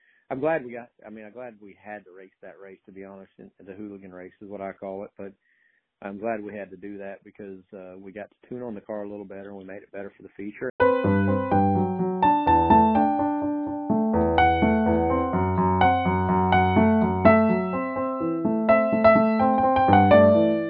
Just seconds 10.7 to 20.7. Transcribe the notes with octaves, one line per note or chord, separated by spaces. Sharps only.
C4 B4
G2
C4
G2 G5
F#3
F#3
D4 A5
E2 A5
A3 A5
D4 G5
D4
D4
D4
A3
E2
E2 F#5
A3
E2
C4
F#2
F#2
C4 F#5
F#2
F#2
F#2 F#5
A3
F#2
A3 E5
F#3
C4
C4
E3
A3
C4 E5
A3
E5
A3
C4 G5
G5
C4
G5
G2 F#5
A3 D5
E3